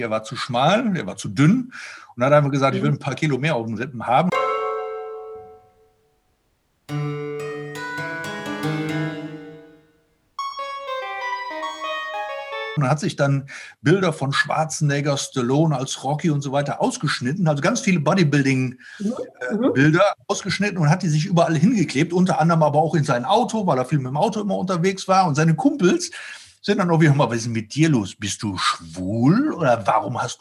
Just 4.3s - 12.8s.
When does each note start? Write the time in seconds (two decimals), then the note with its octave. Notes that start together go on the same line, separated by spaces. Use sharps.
4.32 A4 C5 C#5 F#5 E6
6.89 D3
7.39 D#5
7.75 B4
7.97 E3
8.24 G#3
8.46 D4
8.63 D#3
8.89 E3
10.39 C#6
10.59 C#5
10.87 C5
11.02 G4
11.21 B5
11.32 B5
11.50 D#4
11.62 C#6
11.84 D#5
12.14 G#5
12.29 C#5
12.52 A4